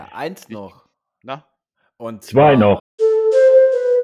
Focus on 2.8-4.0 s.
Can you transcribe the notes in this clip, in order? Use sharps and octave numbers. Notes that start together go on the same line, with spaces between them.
A4
C5
B4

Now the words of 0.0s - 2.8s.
ja eins noch. Na? Und zwei noch.